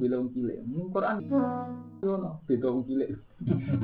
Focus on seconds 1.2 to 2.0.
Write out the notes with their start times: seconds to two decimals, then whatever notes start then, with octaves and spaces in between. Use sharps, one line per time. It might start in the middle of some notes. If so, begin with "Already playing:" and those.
Already playing: G#2 E3 A#3 D#4
1.29 C#4
1.39 B3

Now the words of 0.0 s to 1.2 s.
bela wong cilik. Ning Quran